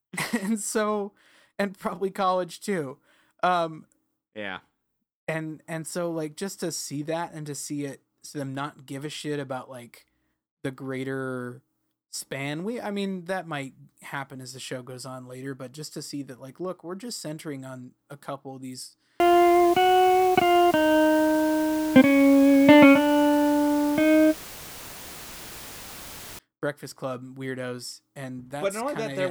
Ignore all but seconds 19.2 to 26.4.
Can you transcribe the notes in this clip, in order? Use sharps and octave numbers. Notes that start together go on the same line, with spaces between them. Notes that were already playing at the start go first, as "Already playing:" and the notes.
Already playing: F4
F#4
F#4
F4
D#4
C4
C#4
D4
C#4
D4
D#4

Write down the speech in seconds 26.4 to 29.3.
breakfast club weirdos and that's but not only that, there it.